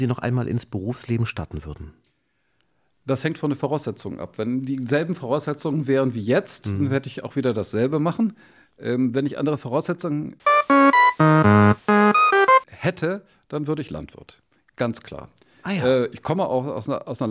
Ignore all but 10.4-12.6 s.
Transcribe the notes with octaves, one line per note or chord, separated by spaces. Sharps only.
D5
C#4
B5
D#3
G#2
G#3
D#6
G4
C5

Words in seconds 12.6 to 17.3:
hätte, dann würde ich Landwirt. Ganz klar. Ah, ja. äh, ich komme auch aus einer, aus einer,